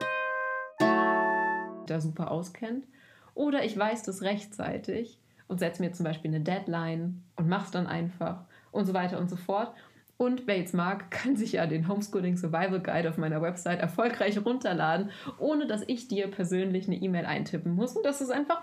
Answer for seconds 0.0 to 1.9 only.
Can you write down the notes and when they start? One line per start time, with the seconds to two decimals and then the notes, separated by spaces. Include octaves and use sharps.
0.01 C5 D#5
0.80 F#3 A3 E4 A5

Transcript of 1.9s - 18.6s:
da super auskennt. Oder ich weiß das rechtzeitig und setze mir zum Beispiel eine Deadline und mache es dann einfach und so weiter und so fort. Und wer jetzt mag, kann sich ja den Homeschooling Survival Guide auf meiner Website erfolgreich runterladen, ohne dass ich dir persönlich eine E-Mail eintippen muss. Und das ist einfach